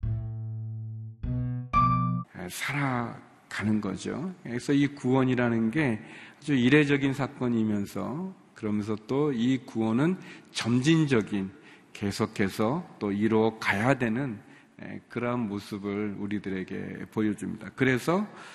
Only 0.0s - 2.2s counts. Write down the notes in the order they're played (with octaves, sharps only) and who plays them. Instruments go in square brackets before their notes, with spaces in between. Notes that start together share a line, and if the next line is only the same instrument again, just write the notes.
[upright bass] A2
B2
[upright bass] B2 F3 [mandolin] D6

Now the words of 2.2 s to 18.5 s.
살아가는 거죠. 그래서 이 구원이라는 게 아주 이례적인 사건이면서 그러면서 또 이 구원은 점진적인 계속해서 또 이루어 가야 되는 그러한 모습을 우리들에게 보여줍니다. 그래서